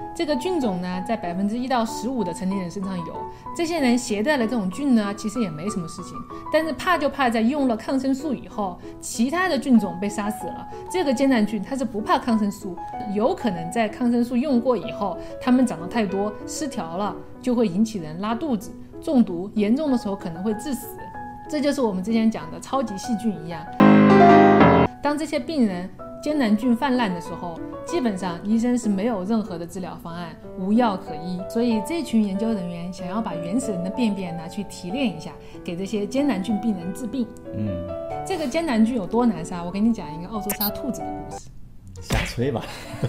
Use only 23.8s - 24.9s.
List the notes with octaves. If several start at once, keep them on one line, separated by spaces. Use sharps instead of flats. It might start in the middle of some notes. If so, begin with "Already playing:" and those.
Already playing: G#1 G#2 D#3 C4 D#4
G4
F4
D#4 G4
F1 C#3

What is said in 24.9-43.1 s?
当这些病人艰难菌泛滥的时候，基本上医生是没有任何的治疗方案，无药可医。所以这群研究人员想要把原始人的便便拿去提炼一下，给这些艰难菌病人治病。嗯，这个艰难菌有多难杀？我给你讲一个澳洲杀兔子的故事。瞎吹吧。